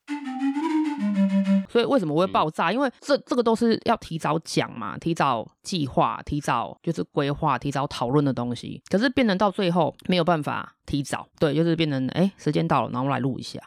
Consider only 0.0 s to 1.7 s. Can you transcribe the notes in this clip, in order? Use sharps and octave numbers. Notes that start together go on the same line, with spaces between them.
D4
C4
C#4
D4
E4
D#4
D4
G#3
G3
G3
G3